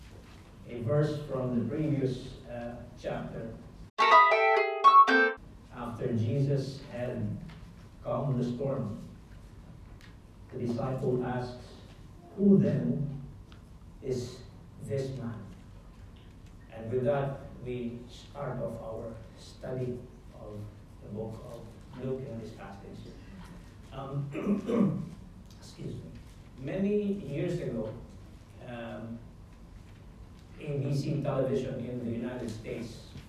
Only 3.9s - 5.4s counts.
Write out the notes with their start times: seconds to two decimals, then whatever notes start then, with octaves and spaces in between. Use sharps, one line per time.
3.98 A3 A4 A#4
4.11 E5 F5 B5 D#6
4.31 A4 E5 G5
4.57 G#4
4.84 C#6 E6
5.07 A#3 C4 A4 G6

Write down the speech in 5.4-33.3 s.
after Jesus had calmed the storm. The disciple asks, Who then is this man? And with that, we start off our study of the book of Luke in this passage. Um, excuse me. Many years ago, um, ABC television in the United States,